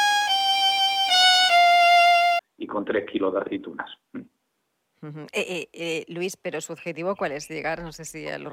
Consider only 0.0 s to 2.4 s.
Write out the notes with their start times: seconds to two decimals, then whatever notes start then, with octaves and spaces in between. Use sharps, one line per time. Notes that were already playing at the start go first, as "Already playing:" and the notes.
Already playing: G#5
0.29 G5
1.10 F#5
1.50 F5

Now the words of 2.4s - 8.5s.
y con 3 kilos de aceitunas. Eh, eh, eh, Luis, pero su objetivo cuál es llegar, no sé si a los